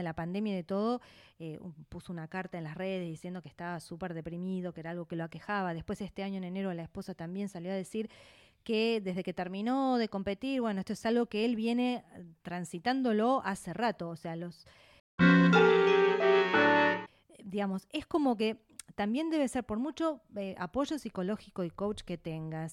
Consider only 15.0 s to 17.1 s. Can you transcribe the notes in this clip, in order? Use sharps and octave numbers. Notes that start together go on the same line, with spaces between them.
F3 B3 C#4 F#4 C5
F#3 G4 A4 A#4 G#5 F6
G#4
F#3 F#4 G4 E5
A2 D4 A4 F#6